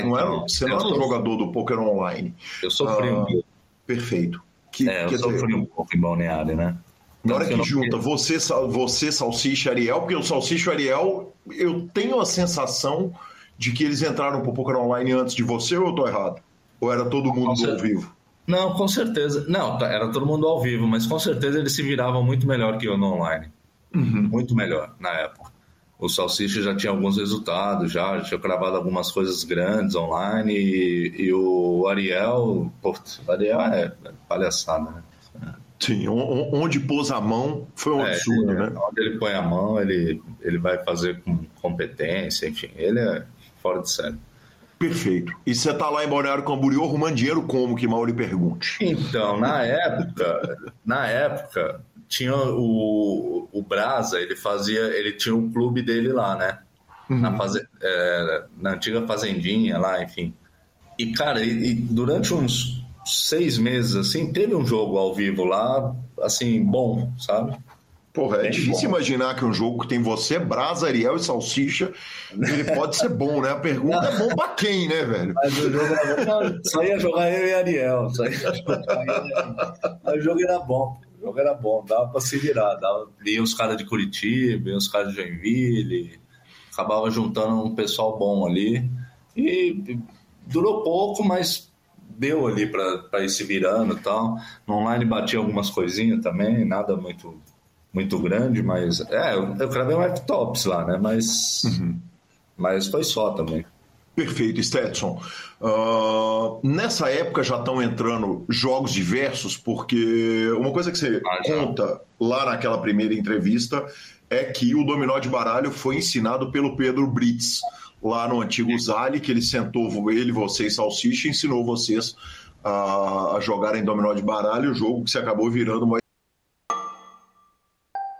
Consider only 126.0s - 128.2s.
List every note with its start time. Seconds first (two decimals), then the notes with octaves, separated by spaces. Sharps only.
126.70 D6
127.95 G5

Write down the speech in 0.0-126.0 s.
É, você não era, então, você não era um jogador do poker online. Eu sofri ah, um. Perfeito. Que, é, eu sofri dizer, um pouco em Balneário, né? Na hora que junta você, você, Salsicha e Ariel, porque o Salsicha Ariel, eu tenho a sensação de que eles entraram pro poker online antes de você ou eu tô errado? Ou era todo mundo ao vivo? Não, com certeza. Não, tá, era todo mundo ao vivo, mas com certeza eles se viravam muito melhor que eu no online. Uhum. Muito melhor na época. O Salsicha já tinha alguns resultados, já, já tinha gravado algumas coisas grandes online e, e o Ariel, pô, o Ariel é palhaçada, né? Sim, onde pôs a mão foi um é, absurdo, né? Onde ele põe a mão, ele, ele vai fazer com competência, enfim, ele é fora de série. Perfeito. E você tá lá em Balneário Camboriú arrumando dinheiro como, que Mauri pergunte? Então, na época, na época, tinha o, o Brasa, ele fazia, ele tinha um clube dele lá, né? Uhum. Na, faze, é, na antiga fazendinha lá, enfim. E, cara, e, e durante uns seis meses, assim, teve um jogo ao vivo lá, assim, bom, sabe? Porra, é, difícil bom. imaginar que um jogo que tem você, Brasa, Ariel e Salsicha, ele pode ser bom, né? A pergunta é bom pra quem, né, velho? Mas o jogo era bom. Só ia jogar eu e Ariel. Só ia jogar eu e Ariel. Mas o jogo era bom. O jogo era bom, dava pra se virar. Dava, via os caras de Curitiba, os caras de Joinville. Acabava juntando um pessoal bom ali. E durou pouco, mas deu ali para ir se virando e tal. No online batia algumas coisinhas também, nada muito muito grande, mas. É, eu, eu gravei um F-Tops lá, né? Mas. Uhum. Mas foi só também. Perfeito, Stetson. Uh, nessa época já estão entrando jogos diversos, porque uma coisa que você ah, conta lá naquela primeira entrevista é que o dominó de baralho foi ensinado pelo Pedro Brits, lá no antigo Zali, que ele sentou ele, vocês, Salsicha, e ensinou vocês a, a jogar em dominó de baralho, o jogo que se acabou virando o maior